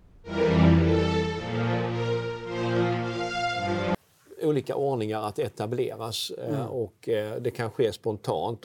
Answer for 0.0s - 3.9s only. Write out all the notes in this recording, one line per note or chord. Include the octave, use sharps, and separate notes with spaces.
F2 E3 G3 A#4
A4
A#2 F3
A#4
A#2 F3 C5
F5
G2 F3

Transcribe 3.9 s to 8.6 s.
olika ordningar att etableras eh, mm. och eh, det kan ske spontant.